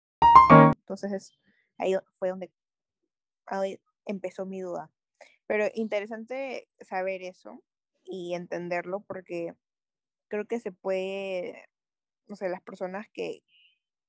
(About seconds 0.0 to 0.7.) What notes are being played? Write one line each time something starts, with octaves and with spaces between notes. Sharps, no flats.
A#5
C6
D#3 A#3 C#4 C#6